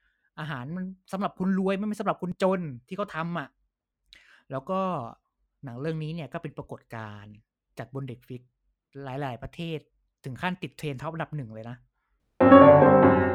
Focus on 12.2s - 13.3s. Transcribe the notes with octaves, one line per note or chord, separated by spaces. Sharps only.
F#2 C4 C5
C#4 C#5
D3 D4 D5
G3 C4 C5
F#2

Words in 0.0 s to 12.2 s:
อาหารมันสำหรับคนรวยไม่ใช่สำหรับคนจนที่เขาทำอะแล้วก็หนังเรื่องนี้เนี่ยก็เป็นปรากฏการณ์จากบนเด็กฟิกหลาย ๆ ประเทศ ถึงขั้นติด trend top อันดับหนึ่งเลยนะ